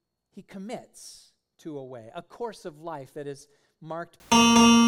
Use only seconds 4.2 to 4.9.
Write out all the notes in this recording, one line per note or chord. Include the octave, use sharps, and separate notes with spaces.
A#3
A#3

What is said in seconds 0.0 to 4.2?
he commits to a way, a course of life that is marked